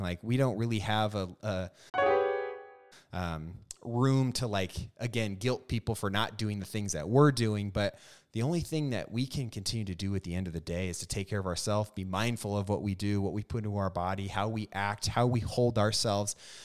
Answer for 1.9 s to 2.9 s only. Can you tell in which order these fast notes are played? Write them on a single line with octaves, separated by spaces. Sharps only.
F#5 C#5 G#4 G4 B4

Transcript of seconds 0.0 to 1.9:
Like we don't really have a, a